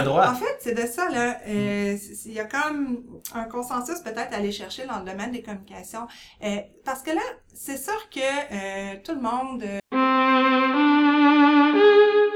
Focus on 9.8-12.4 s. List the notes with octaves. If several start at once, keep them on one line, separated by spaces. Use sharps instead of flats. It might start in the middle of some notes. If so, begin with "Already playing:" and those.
C4
D4
G#4